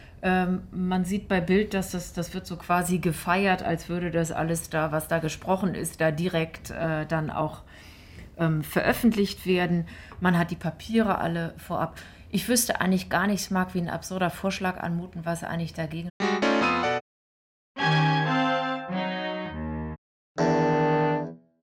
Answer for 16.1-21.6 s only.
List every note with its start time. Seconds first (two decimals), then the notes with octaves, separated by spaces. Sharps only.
16.20 G3 G#3 F#4
16.42 A3 C#4 D#4 F4 D5
16.61 F2 B3 F4 D#6 E6 D#7
16.83 B2 A4 D5 F#5
17.78 D#3 C#4 G4 G#5 G#6
18.27 C4 F5 A5
18.90 F#3 D#4
19.51 D#2
20.38 E2 D#3 D4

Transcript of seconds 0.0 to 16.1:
Ähm, man sieht bei Bild, dass das, das wird so quasi gefeiert, als würde das alles da, was da gesprochen ist, da direkt äh, dann auch ähm, veröffentlicht werden. Man hat die Papiere alle vorab. Ich wüsste eigentlich gar nicht, es mag wie ein absurder Vorschlag anmuten, was eigentlich dagegen